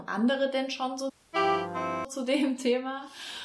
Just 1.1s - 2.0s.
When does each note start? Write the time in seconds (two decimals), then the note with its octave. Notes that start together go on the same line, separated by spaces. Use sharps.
1.34 G2 F3 E4 G4
1.74 C4 E4